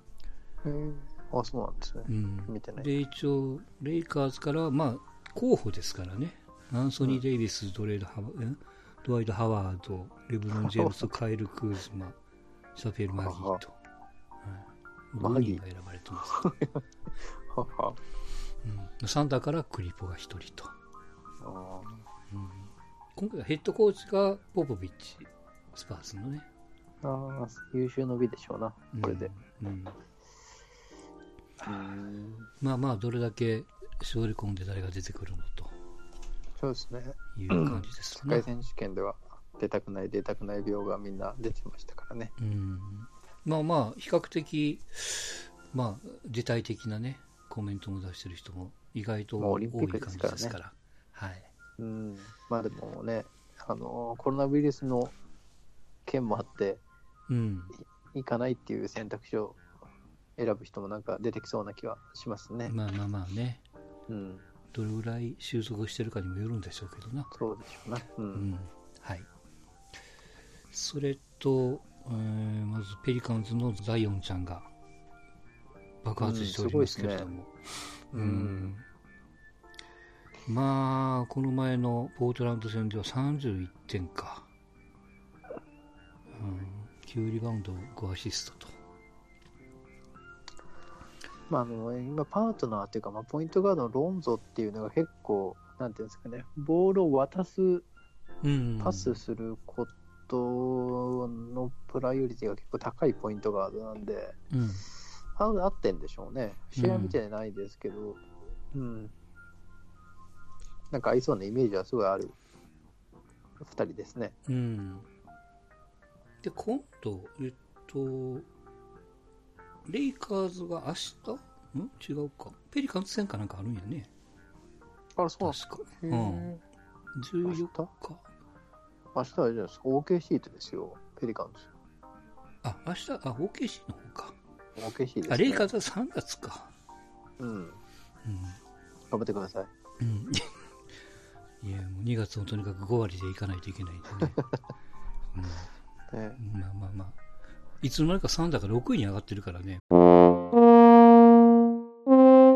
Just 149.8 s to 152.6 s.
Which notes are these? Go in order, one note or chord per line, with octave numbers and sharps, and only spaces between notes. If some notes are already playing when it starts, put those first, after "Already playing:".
F2
A#3
C4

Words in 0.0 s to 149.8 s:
へーあ、そうなんですね。うん。見てない。で、一応、レイカーズから、まあ、候補ですからね。アンソニー・デイビス、ドレード・ハワんドワイド・ハワード、レブロン・ ジェームス、カイル・クーズマ、シャペル・マギーと。はい 5マギ人が選ばれてます。うん、サンダーからクリポが1人と。あ今回はヘッドコーチがポポビッチ、スパーズのね。ーあー、優秀の美でしょうな、これで。うん。うんうん。まあまあ、どれだけ絞り込んで誰が出てくるのとそうですね。いう感じですね。世界選手権では出たくない出たくない病がみんな出てましたからね。うん。まあまあ、比較的、まあ、具体的なね、コメントも出してる人も意外と多い感じクですからから。はい。うん。まあでもね、あの、コロナウイルスの件もあって、うん。行かないっていう選択肢を選ぶ人もなんか出てきそうな気はしますね。まあまあまあね、うん。どれぐらい収束してるかにもよるんでしょうけどな。そうでしょうな。う。うんん。はい。それと、えーまずペリカンズのザイオンちゃんが爆発しておりますけれども。ううんん。まあ、この前のポートランド戦では31点か。うん。9リバウンド5アシストと。まあ、あの、今パートナーっていうか、まあ、ポイントガードのロンゾっていうのが結構、なんていうんですかね、ボールを渡す、うん。パスすることのプライオリティが結構高いポイントガードなんで、うん。あ合ってんでしょうね。試合見てないですけど、うん。なんか合いそうなイメージはすごいある二人ですね。うん。で、今度、えっと、レイカーズが明日？ん？違うか。ペリカンズ戦かなんかあるんやね。あ、そう確か。へうん。ー 14日。明日はあれじゃないですか、OK シートですよ、ペリカンズ。あ、明日、あ、OKC の方か。OK シートです、ね。あ、レイカーズは3月か。うん。うん。頑張ってください。うん。いや、もう2月もとにかく5割でいかないといけないんでね。ね、うん、まあまあまあ。いつの間にか3だから6位に上がってるからね。